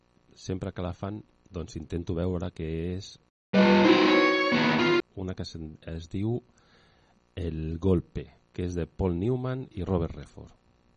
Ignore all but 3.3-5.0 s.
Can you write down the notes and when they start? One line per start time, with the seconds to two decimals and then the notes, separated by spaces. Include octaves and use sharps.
3.54 G3 F4 B4 D#5
3.84 B3 D#4 E4 F#4 C5
4.08 C#5
4.52 D#2 B3
4.79 F4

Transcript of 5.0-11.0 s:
una que es, es diu El Golpe, que és de Paul Newman i Robert Redford.